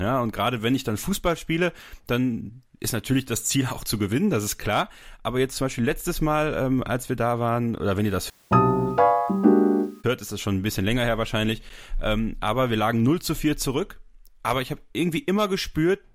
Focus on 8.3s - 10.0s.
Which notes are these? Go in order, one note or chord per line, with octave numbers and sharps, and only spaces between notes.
B1 C3 A5 D#6
B4 D5 F5 G#5 B5 C#6
G3
G#3 A#3 D4 F#4 G4